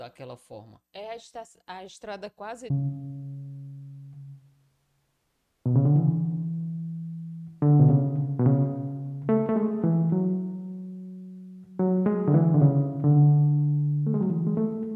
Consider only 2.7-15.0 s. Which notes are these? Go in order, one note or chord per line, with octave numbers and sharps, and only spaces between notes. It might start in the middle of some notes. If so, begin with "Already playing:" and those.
Already playing: C#3
B2
C#3
D3
E3
D3
B2
C#3
B2
C#3
A3
A3
G#3
E3
F#3
F#3
G#3
D3
E3
D3
C#3
D3
A3
G#3
F#3
E3
G#3
A3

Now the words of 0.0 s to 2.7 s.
daquela forma? É a, esta- a estrada quase